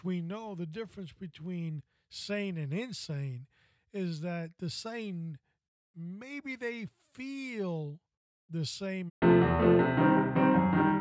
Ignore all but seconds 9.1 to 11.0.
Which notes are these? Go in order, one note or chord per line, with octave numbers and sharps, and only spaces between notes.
C3 F3 A3
E2
C3 F3 A3
C3
D#3 G3 C4
C3
D#3 G3 C4
F#2
D#3 G3